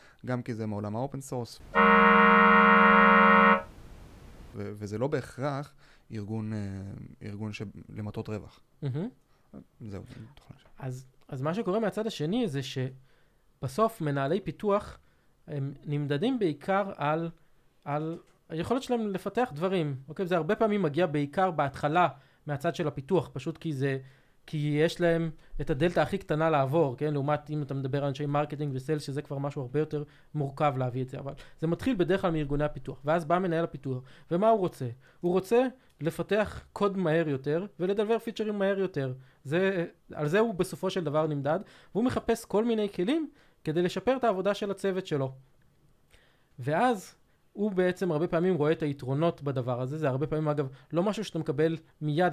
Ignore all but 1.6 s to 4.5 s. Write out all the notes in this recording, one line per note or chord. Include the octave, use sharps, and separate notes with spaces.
F#3 G#3 A#4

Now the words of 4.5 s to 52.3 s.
וזה לא בהכרח ארגון, ארגון למטרות רווח. Mm-hmm. זהו, אז אז מה שקורה מהצד השני זה שבסוף מנהלי פיתוח הם נמדדים בעיקר על, על היכולת שלהם לפתח דברים, אוקיי? זה הרבה פעמים מגיע בעיקר בהתחלה מהצד של הפיתוח, פשוט כי זה, כי יש להם את הדלתא הכי קטנה לעבור, כן? לעומת אם אתה מדבר על אנשי marketing ו sales, שזה כבר משהו הרבה יותר מורכב להביא את זה, אבל זה מתחיל בדרך כלל מארגוני הפיתוח, ואז בא מנהל הפיתוח, ומה הוא רוצה? הוא רוצה לפתח קוד מהר יותר ול deliver feature ים מהר יותר. זה, על זה הוא בסופו של דבר נמדד, והוא מחפש כל מיני כלים כדי לשפר את העבודה של הצוות שלו. ואז הוא בעצם הרבה פעמים רואה את היתרונות בדבר הזה, זה הרבה פעמים אגב לא משהו שאתה מקבל מיד